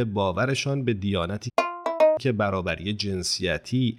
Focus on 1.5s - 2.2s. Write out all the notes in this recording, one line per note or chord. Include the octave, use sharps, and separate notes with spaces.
F4
E4
D#4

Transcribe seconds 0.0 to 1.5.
باورشان به دیانتی